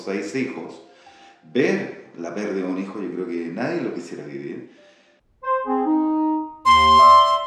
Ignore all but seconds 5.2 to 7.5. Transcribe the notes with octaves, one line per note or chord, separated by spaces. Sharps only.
C5
C4 G#4
D#4
D#2 C6
D5 E5